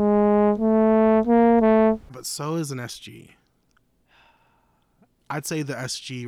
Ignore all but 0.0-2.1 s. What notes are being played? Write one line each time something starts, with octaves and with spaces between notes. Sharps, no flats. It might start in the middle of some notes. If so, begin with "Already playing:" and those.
Already playing: G#3
A3
A#3
A3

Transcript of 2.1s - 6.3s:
but so is an SG. I'd say the SG